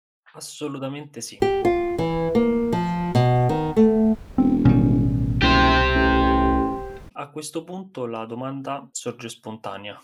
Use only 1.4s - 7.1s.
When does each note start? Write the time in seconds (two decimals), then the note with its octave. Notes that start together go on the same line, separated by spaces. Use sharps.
1.42 G4
1.65 F4
1.98 E3
2.35 A#3
2.72 F3
3.15 B2
3.49 D#3
3.76 A3
4.38 E1 C4
4.65 A1 B2 D#3 G3 C#4
5.42 F#1 C2 G4 C5
5.95 A1